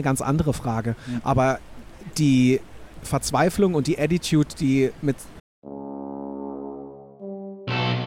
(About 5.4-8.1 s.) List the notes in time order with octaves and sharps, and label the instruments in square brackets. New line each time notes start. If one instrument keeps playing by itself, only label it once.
[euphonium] C#2
G3
[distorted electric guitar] B1 A4 [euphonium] B2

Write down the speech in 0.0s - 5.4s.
eine ganz andere Frage. Mhm. Aber die Verzweiflung und die Attitude, die mit,